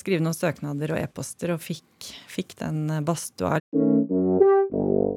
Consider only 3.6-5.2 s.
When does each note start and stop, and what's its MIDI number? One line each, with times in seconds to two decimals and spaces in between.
3.73 3.99 51
3.73 3.99 57
3.73 3.99 61
4.10 4.40 42
4.40 4.60 67
4.72 5.11 31